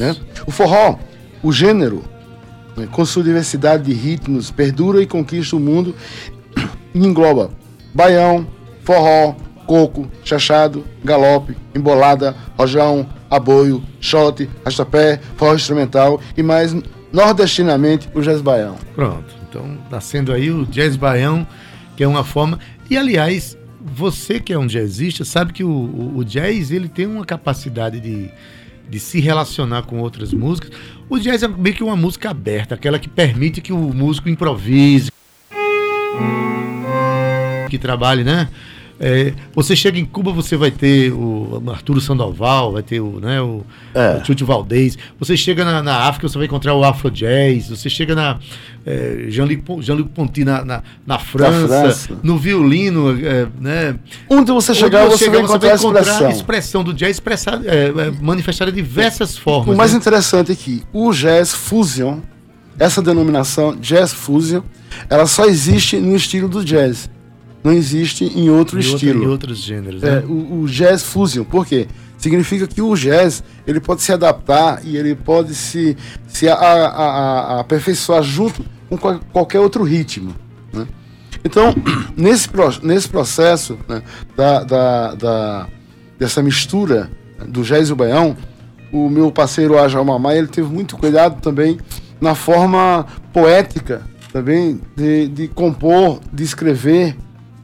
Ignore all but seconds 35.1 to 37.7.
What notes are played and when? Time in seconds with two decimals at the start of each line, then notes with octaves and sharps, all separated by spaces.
35.53 G#4
36.14 B2 A3
36.84 C3 C5